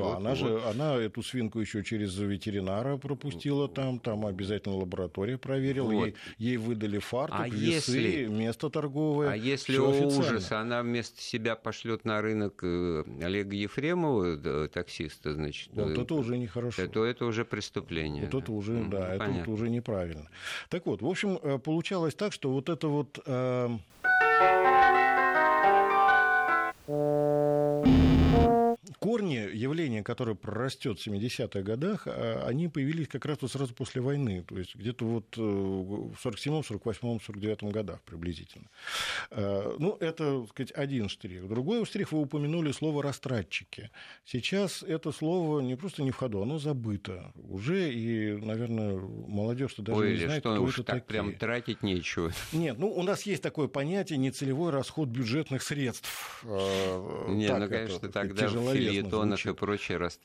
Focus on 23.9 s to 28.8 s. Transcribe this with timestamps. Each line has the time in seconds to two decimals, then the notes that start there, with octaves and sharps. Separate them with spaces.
24.04 F#5
24.21 A4
24.40 F#3
24.64 C4
24.82 F#4
24.94 E5
25.17 C5
25.35 D#4
25.63 G3
25.90 D6
26.08 F#5
26.48 E4
26.90 D3
27.85 E1 D#2 C4
28.33 A#3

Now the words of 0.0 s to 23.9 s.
Вот, она вот. же она эту свинку еще через ветеринара пропустила там, там обязательно лаборатория проверила, вот. ей, ей выдали фартук, а весы, если... место торговое. А если, о ужас, она вместо себя пошлет на рынок э, Олега Ефремова, таксиста, значит. Вот э, это уже нехорошо. То это уже преступление. Вот это уже, да, понятно. это уже неправильно. Так вот, в общем, э, получалось так, что вот это вот э,